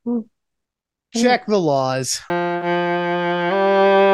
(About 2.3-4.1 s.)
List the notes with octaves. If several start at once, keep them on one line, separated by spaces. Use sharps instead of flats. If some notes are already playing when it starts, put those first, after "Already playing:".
Already playing: F3
F3
G3